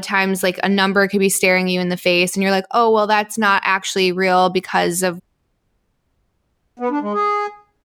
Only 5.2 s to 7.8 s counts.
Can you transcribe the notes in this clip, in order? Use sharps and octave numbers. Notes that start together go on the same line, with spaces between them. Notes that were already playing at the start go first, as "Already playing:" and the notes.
B3
D4
G#3
G#4